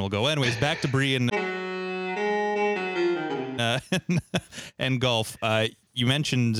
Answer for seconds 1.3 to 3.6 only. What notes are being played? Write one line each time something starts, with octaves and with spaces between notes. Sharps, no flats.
G#3
F#3
G#3
G#3
F#3
F3
D#3
C#3
C3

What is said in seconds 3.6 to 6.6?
uh, and golf. Uh, you mentioned